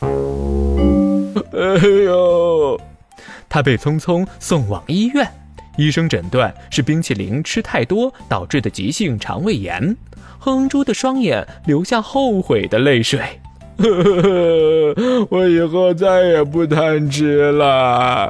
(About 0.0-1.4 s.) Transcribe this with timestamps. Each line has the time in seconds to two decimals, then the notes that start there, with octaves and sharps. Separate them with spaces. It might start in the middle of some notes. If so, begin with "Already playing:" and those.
0.02 C#2
0.77 G3 D4 C#5